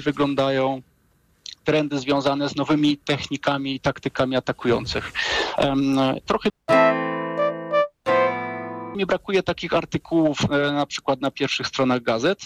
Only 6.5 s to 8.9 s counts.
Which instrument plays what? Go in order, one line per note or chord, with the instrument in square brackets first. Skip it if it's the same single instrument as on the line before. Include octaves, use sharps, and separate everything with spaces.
[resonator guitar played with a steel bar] E3 A3 C4 [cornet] E5
[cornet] D5
D5
[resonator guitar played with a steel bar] A2 F3 B3 E4 [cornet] C5